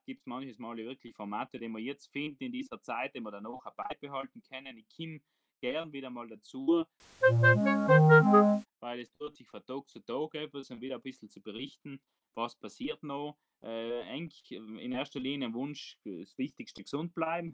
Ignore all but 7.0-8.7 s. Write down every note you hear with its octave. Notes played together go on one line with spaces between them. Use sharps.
A#2 C5
C5
G#3 C#4
C#5
D#3 C5
A#4
G#3 C4
G#4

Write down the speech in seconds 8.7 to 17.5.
weil es tut sich von Tag zu Tag etwas und wieder ein bisschen zu berichten, was passiert noch. Äh, eigentlich in erster Linie ein Wunsch, das Wichtigste gesund bleiben,